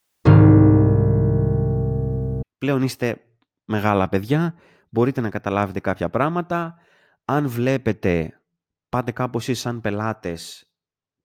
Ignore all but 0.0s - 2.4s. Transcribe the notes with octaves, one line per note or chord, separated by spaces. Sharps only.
C2 G#2 D#3 F5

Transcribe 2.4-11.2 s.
Πλέον είστε μεγάλα παιδιά, μπορείτε να καταλάβετε κάποια πράγματα. Αν βλέπετε, πάτε κάπως εσείς σαν πελάτες